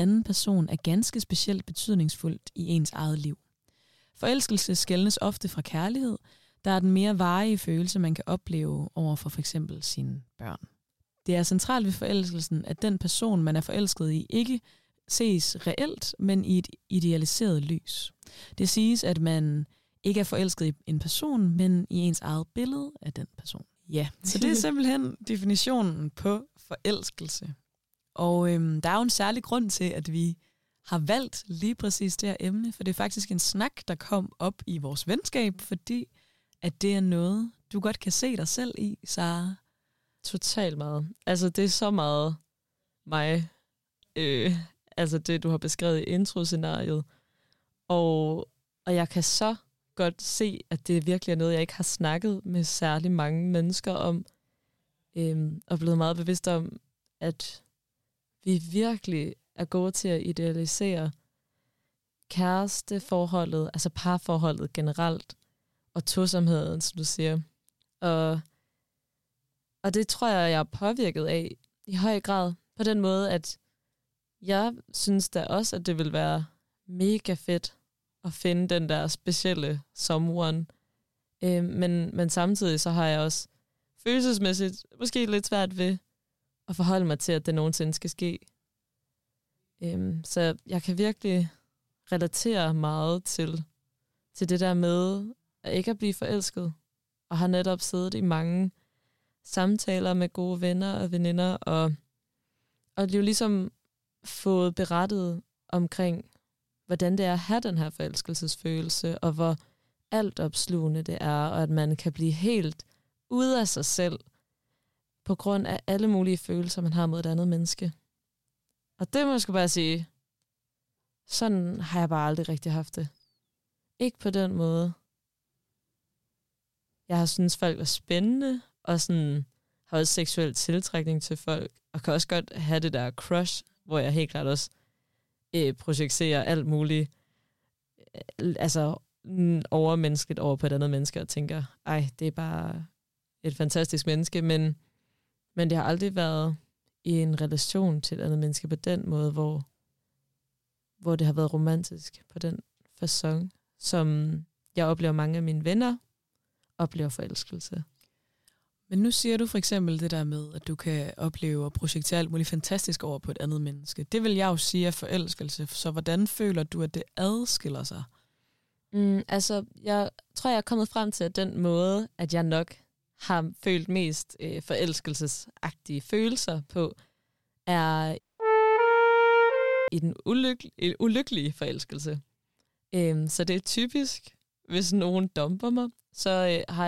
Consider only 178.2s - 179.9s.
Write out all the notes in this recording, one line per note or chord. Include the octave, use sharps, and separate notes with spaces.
A4
A#4
C5